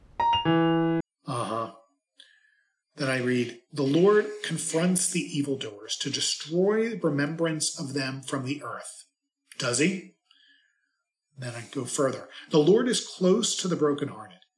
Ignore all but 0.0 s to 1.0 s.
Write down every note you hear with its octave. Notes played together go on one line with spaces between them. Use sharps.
A#5
F7
E3